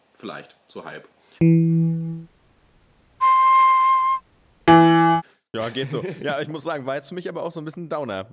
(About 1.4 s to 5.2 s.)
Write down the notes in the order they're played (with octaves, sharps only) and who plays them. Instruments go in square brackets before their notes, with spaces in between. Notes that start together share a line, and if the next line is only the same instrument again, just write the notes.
[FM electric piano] E3
[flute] C6
[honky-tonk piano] E3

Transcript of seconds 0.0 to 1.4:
Vielleicht, so halb.